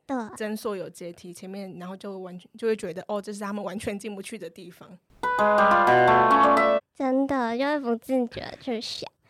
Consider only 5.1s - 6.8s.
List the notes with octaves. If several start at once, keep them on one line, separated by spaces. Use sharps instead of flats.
B4
G#3
G3
F4
B2
A3
C#4
D5
E5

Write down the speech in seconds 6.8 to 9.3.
真的，就会不自觉去想。